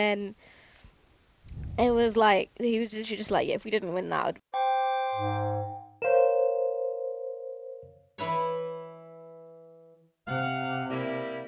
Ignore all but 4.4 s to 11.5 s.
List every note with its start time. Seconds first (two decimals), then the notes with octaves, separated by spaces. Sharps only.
4.54 C5 G5 D6
5.14 G#2
6.02 A#4 C5 C#5 F5 E7
8.18 E3 E4 B4 C#5
10.28 C3 F5 F#5
10.90 G3 A#3 E4